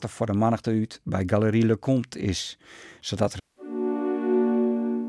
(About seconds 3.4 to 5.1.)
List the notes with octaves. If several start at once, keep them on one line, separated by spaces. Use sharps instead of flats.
A#3 D4 F#4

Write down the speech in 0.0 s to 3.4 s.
er voor de mannigte uit bij Galerie Le Comte is, zodat er